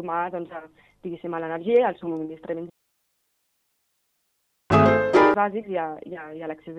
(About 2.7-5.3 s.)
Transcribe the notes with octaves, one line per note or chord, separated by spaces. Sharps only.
G#1 A3 G#4 E5 D#6
A4 C5
D#4 G4 G#4 A#4 D5 B5